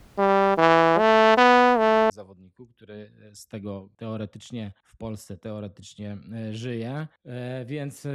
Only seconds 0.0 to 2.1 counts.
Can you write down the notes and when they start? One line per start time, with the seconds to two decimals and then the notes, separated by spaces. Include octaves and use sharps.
0.18 G3
0.58 E3
0.98 A3
1.37 B3
1.78 A3